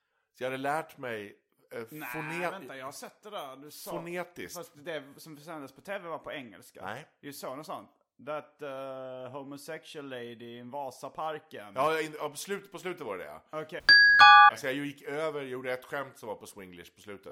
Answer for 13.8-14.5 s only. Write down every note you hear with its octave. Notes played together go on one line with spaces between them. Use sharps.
G#6
G#5 D6 F#6